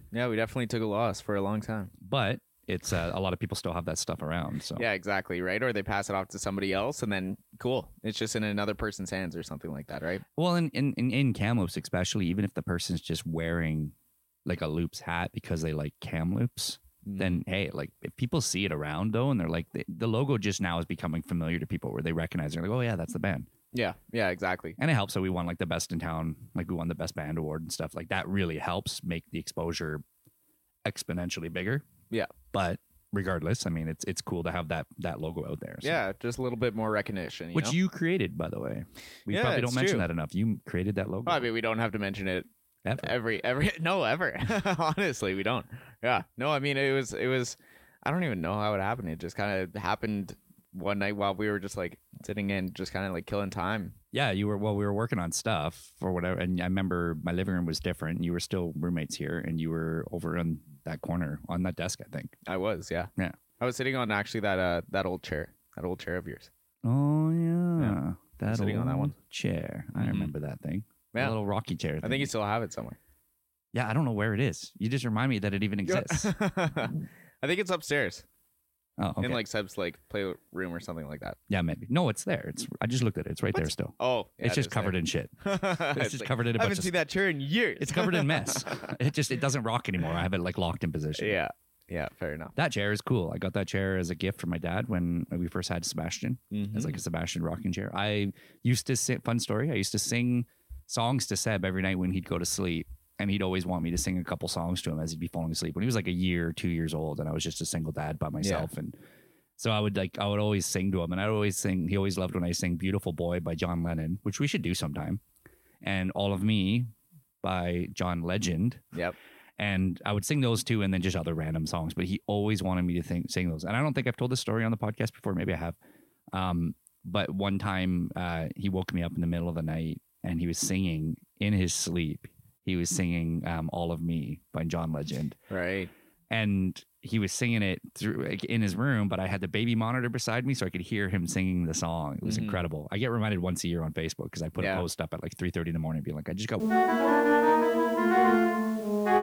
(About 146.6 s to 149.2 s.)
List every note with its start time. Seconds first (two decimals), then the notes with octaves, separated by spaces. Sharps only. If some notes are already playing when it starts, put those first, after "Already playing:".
Already playing: A3
146.70 F#4
146.82 B3
146.88 A#3 E4
146.99 C#4
147.06 D4
147.24 D4
147.42 D#4
147.61 E4
147.79 E4
147.88 A#3
147.96 A3 F4
148.10 A#3 F#4
148.24 A3 F4
148.52 A3
148.78 G#3
149.05 F#4 G#4